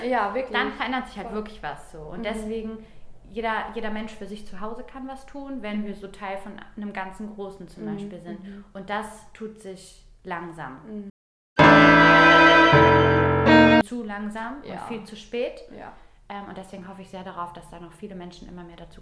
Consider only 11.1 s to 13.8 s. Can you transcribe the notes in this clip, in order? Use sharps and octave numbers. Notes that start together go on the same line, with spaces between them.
A1 D4 E4 B4 G6
F1
A#3 D#4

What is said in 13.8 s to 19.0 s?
Zu langsam und viel zu spät. Ja. Ähm, und deswegen hoffe ich sehr darauf, dass da noch viele Menschen immer mehr dazu